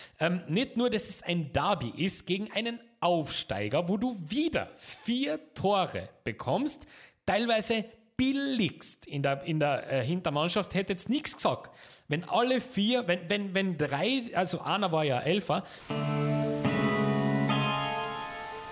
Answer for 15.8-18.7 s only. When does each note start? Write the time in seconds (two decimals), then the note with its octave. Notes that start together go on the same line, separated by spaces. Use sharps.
15.90 D3 A3
16.65 C#3 G#3 A3 F#4 B4
17.49 A4 D#5 F5 G#5 C6